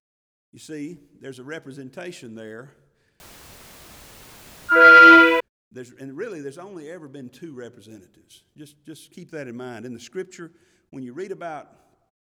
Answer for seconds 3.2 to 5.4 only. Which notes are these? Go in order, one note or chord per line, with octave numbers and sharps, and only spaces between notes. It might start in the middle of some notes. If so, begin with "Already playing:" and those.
E4 B4 F6